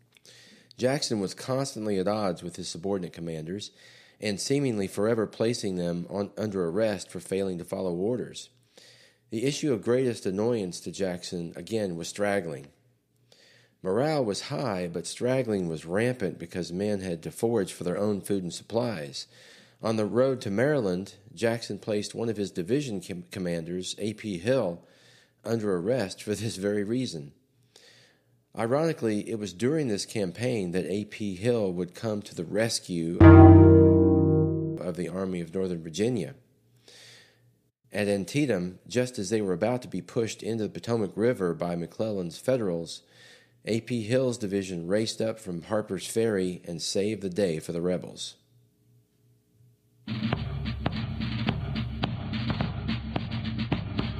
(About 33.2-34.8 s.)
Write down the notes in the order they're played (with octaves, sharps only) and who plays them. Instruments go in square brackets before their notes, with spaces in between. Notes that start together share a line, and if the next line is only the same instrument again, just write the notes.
[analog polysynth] F#2 D#3 [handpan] E4